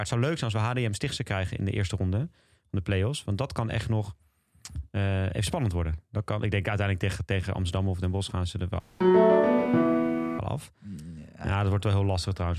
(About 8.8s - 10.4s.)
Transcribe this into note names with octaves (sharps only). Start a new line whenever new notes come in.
F#3
A3
D4
B3
B3
E3